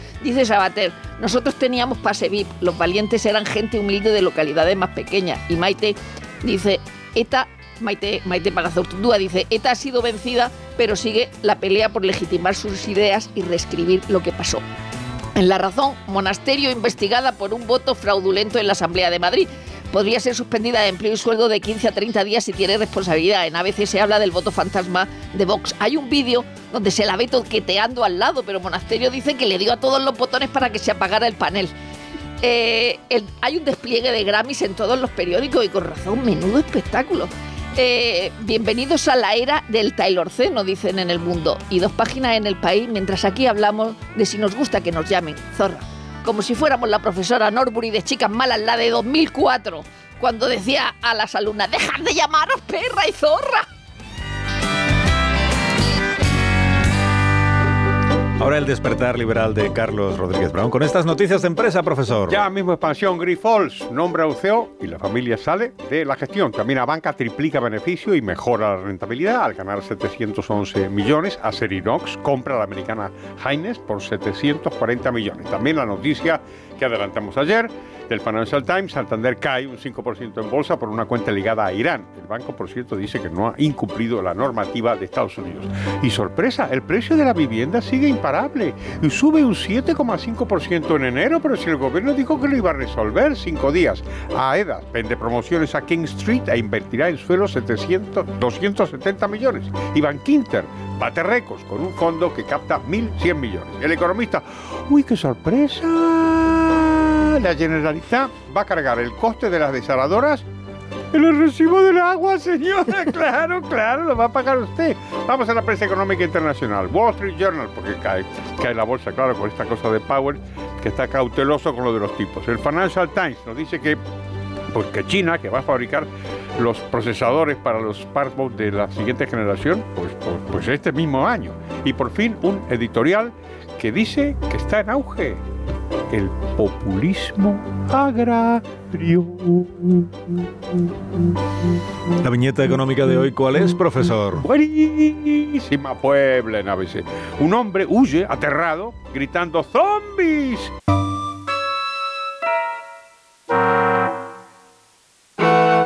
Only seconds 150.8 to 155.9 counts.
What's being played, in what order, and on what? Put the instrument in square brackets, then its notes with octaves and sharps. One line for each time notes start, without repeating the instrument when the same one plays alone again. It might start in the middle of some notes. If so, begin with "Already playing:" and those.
[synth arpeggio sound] G2 [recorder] D6
[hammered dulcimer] C#5 [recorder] E6
[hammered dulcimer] A#4 E5
[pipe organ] A2 F#3 C4 [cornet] A#4
[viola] E3 [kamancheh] A3 F#5